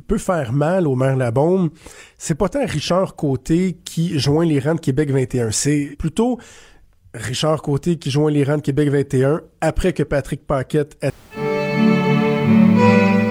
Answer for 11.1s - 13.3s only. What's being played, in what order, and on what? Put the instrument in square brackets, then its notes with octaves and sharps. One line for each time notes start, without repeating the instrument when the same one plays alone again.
[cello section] D3 G3 A4
D3 F#3 A3
D3 A3
A2 F#3 A3
A2 G3 B4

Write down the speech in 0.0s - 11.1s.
peut faire mal au maire Labaume, c'est pas tant Richard Côté qui joint les rangs de Québec 21. C'est plutôt Richard Côté qui joint les rangs de Québec 21 après que Patrick Paquette,